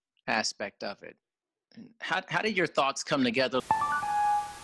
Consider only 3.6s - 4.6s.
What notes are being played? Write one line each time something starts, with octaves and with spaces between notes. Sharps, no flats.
A5
D6
F#6
G#5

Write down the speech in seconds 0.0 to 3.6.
aspect of it. How how did your thoughts come together?